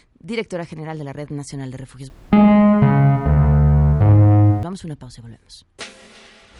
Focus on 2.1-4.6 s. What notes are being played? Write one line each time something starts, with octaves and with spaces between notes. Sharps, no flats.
G#3
C#3
D2
G#2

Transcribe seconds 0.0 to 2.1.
directora general de la Red Nacional de Refugios.